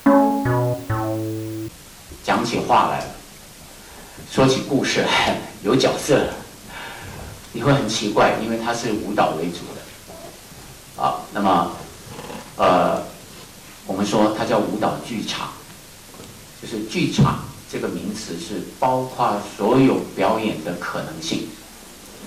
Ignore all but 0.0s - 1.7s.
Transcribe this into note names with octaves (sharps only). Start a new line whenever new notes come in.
A3 C#4
B2
A2